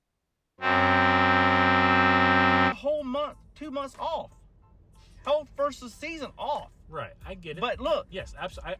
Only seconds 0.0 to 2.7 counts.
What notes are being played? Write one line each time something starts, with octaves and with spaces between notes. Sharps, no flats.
F#2 C4